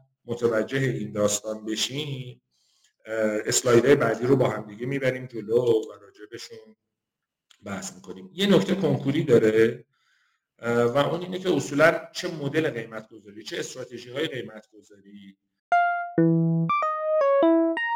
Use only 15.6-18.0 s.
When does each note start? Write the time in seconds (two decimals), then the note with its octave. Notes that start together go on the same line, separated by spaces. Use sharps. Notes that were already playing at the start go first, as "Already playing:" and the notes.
15.72 F5
16.18 E3
16.69 D6
16.82 D#5
17.21 C#5
17.43 E4
17.77 A#5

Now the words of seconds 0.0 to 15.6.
متوجه این داستان بشیم اسلایدهای بعدی رو با هم دیگه می‌بریم جلو و راجبشون بحث می‌کنیم. یه نکته کنکوری داره و اون اینه که اصولا چه مدل قیمت گذاری چه استراتژی های قیمت گذاری